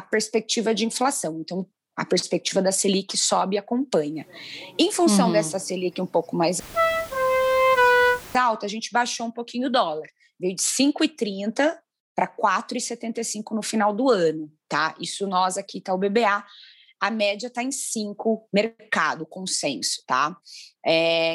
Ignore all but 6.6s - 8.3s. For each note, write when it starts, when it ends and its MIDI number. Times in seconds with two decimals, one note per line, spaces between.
6.76 7.00 76
7.13 7.74 72
7.76 8.12 71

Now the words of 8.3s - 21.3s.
alta, a gente baixou um pouquinho o dólar. Veio de 5,30 para 4,75 no final do ano, tá? Isso nós aqui, tá o BBA. A média está em 5 mercado, consenso, tá? É,